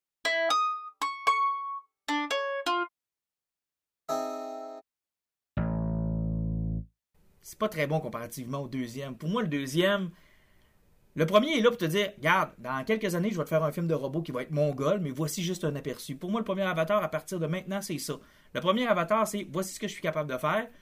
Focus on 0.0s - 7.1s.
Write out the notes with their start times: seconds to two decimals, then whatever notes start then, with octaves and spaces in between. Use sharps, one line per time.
0.25 E4
0.50 D#6
1.02 C#6
1.27 C#6
2.08 D4
2.31 C#5
2.66 F4
4.09 C4 D#4 G#4 E5
5.57 A1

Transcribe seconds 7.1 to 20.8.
c'est pas très bon comparativement au deuxième. Pour moi, le deuxième, le premier est là pour te dire, regarde, dans quelques années, je vais te faire un film de robot qui va être mongol, mais voici juste un aperçu. Pour moi, le premier Avatar, à partir de maintenant, c'est ça. Le premier Avatar, c'est voici ce que je suis capable de faire.